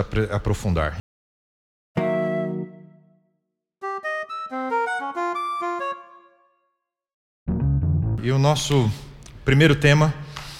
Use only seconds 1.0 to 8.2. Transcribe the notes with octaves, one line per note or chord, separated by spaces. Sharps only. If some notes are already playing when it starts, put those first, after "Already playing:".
D#3 F#3 A#3 E5
G4
D#5
E6
C4
A#4
F#5
C#4
F4
D6
F4
C#5
D#1 F#3 A#3
C#2 C#3
F2 D3 E3
A1 A2